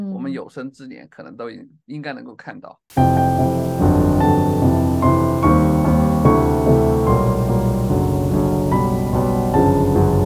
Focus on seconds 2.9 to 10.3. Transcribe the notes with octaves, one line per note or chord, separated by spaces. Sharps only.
F1 F2 C3 E3 G5
G5
F1 F2 C3 E3
G1 F2 D3 F#3
G1 F2 D3 F#3 A5
F2 C3 E3
F2 C3 E3 C6
D#2 D#3 G3 C4 C#6
D#2 D#3 G3 C4
D2 C3 E3 A3 C#6
D2 C3 E3 A3
B1 A#2 G3 A#3 C6
B1 A#2 G3 A#3
F#1 F#2 D3 F#3
F#1 F#2 D3 F#3
B1 B2 G3 B5
B1 B2 G3
G1 F#2 C#3 F3 A5
G1 F#2 C#3 F3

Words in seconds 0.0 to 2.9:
我们嗯有生之年，可能都应应该能够看到。